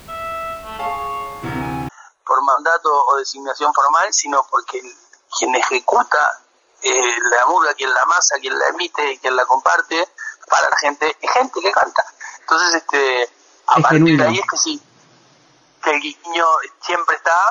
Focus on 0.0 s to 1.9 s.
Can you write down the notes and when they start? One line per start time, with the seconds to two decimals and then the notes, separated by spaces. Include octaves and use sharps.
0.09 E5
0.65 A3
0.79 G#4 C#5 F5 A5
1.42 D2 C3 E3 A#4
1.60 G#5